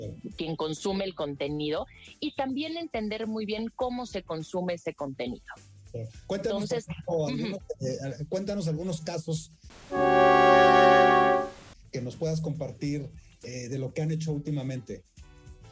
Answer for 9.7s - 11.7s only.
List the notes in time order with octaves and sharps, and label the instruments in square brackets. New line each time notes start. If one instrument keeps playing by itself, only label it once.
[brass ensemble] D2 C#4 F#4 G4 C#5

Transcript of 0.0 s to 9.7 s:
quien consume el contenido y también entender muy bien cómo se consume ese contenido. Cuéntanos, algunos, eh, cuéntanos algunos casos